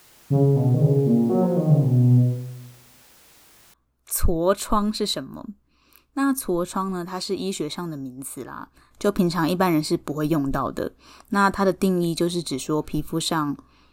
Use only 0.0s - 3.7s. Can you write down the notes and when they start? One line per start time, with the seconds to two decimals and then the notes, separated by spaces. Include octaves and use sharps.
0.30 C#3
0.56 B2
0.74 D#3
0.81 C#3
1.06 A#2
1.30 F#3
1.43 F3
1.56 D#3
1.69 C#3
1.83 B2